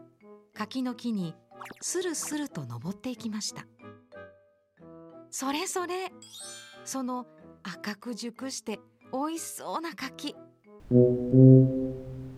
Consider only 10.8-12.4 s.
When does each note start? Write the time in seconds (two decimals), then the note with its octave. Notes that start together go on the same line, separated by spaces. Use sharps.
10.92 B2
11.33 C3